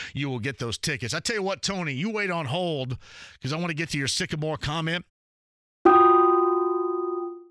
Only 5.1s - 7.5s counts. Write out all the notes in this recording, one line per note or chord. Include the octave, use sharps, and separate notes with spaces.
F4 F#4 G5 D#6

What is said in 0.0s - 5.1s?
You will get those tickets. I tell you what, Tony, you wait on hold because I want to get to your Sycamore comment.